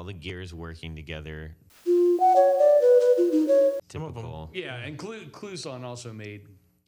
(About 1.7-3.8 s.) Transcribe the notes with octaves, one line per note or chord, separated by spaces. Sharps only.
F4
F#5
C#5
D5
B4
B4
F4
D#4
C#5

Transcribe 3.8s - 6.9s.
of 'em. Typical. yeah, and Clu- Kluson also made